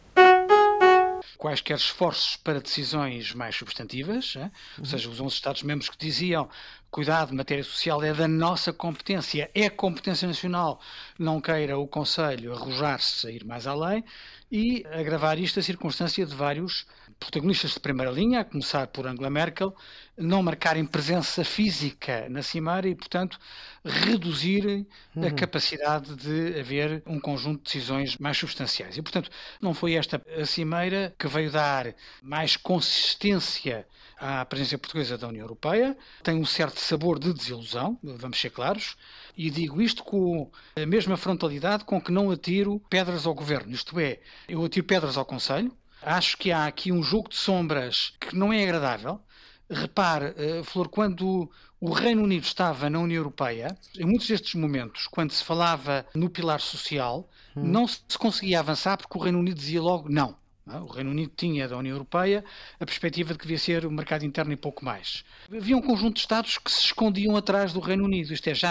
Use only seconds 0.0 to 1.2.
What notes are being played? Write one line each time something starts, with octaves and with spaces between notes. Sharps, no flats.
F#4
G#4
F#4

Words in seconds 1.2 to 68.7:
quaisquer esforços para decisões mais substantivas, uhum. ou seja, os 11 Estados-membros que diziam cuidado, matéria social é da nossa competência, é competência nacional, não queira o Conselho arrojar-se a ir mais além e agravar isto a circunstância de vários protagonistas de primeira linha, a começar por Angela Merkel, não marcarem presença física na Cimeira e, portanto, reduzirem uhum. a capacidade de haver um conjunto de decisões mais substanciais. E, portanto, não foi esta a Cimeira que veio dar mais consistência à presença portuguesa da União Europeia, tem um certo sabor de desilusão, vamos ser claros, e digo isto com a mesma frontalidade com que não atiro pedras ao governo, isto é, eu atiro pedras ao Conselho. Acho que há aqui um jogo de sombras que não é agradável. Repare, eh, Flor, quando o Reino Unido estava na União Europeia, em muitos destes momentos, quando se falava no pilar social, hum. não se conseguia avançar porque o Reino Unido dizia logo não. É? O Reino Unido tinha da União Europeia a perspectiva de que devia ser o mercado interno e pouco mais. Havia um conjunto de Estados que se escondiam atrás do Reino Unido, isto é, já